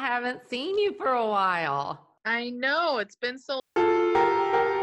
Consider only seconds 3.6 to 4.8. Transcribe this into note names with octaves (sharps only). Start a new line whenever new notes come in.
F4 A4
G4 A#4
G4 A#4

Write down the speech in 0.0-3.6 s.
haven't seen you for a while. I know. It's been so